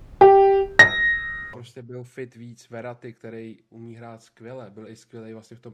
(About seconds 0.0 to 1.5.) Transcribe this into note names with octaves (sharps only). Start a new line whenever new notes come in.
G4
A#6